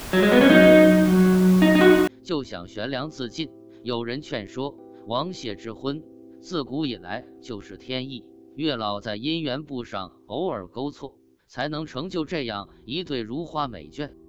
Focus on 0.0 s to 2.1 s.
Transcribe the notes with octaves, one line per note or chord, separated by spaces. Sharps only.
F#3
G#3
B3
C#4
F#3 D#4
F#3
D#4
D#4
F#4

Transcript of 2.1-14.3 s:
就想悬梁自尽。有人劝说，王谢之婚自古以来就是天意，月老在姻缘簿上偶尔勾错。才能成就这样一对如花美眷。